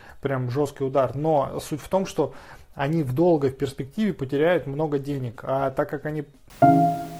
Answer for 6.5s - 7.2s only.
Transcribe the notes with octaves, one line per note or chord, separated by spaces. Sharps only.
C#3 E3 F5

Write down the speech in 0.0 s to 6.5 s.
прям жесткий удар, но суть в том, что они в долгой перспективе потеряют много денег. А так как они